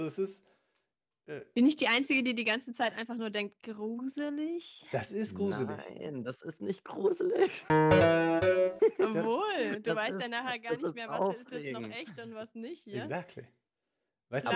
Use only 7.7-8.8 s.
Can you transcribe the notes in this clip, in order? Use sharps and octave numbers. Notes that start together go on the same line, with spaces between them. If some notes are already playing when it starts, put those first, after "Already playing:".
Already playing: D#3
F#3
E3
F#3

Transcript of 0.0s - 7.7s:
es ist, Bin ich die Einzige, die die ganze Zeit einfach nur denkt, gruselig? das ist gruselig. Nein, das ist nicht gruselig.